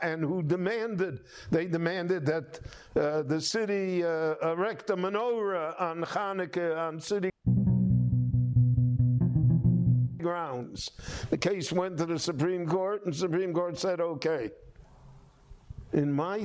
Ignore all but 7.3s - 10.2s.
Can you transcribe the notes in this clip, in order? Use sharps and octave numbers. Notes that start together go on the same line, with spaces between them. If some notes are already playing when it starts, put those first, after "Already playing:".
B2 F#3
G3
B2 F#3
B2
B2
B2
B2
B2
B2
B2 F3
D#3
B2
E3
B2 F3
B2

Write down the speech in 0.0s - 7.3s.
and who demanded, they demanded that uh, the city uh, erect a menorah on Hanukkah on city